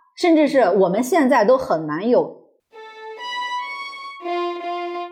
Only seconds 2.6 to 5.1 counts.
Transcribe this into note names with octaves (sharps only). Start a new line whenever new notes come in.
A4
B5
C#6
F4
F4